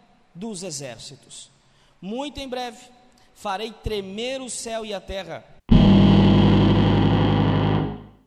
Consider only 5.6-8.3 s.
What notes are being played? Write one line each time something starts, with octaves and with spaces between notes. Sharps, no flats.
G#1 G3 A#3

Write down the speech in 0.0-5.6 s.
dos exércitos. Muito em breve farei tremer o céu e a terra